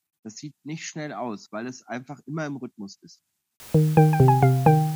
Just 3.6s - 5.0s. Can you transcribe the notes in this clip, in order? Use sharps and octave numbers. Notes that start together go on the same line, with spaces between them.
D#3
D#3 G5
G5
C3
G#5
C3 F5
D#3 G5